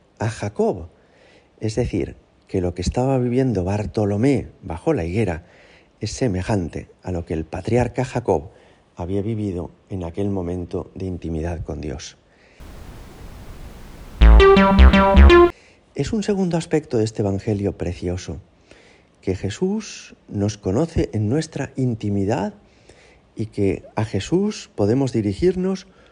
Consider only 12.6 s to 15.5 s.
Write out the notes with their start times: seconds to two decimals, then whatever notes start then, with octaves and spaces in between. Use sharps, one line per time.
14.21 A1
14.40 G4
14.56 G3
14.79 C2
14.93 G3
15.16 C#2
15.29 F4